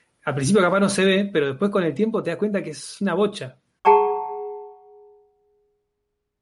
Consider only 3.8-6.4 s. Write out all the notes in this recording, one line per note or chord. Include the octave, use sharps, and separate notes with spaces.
G#4 F#5 A5 A#5 C#6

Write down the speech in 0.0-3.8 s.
al principio capaz no se ve, pero después con el tiempo te das cuenta que es una bocha.